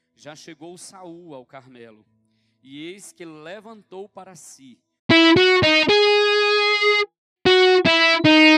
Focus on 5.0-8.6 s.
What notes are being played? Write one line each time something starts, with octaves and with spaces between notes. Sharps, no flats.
E4
F#4
D#4
G#4
F#4
E4
D#4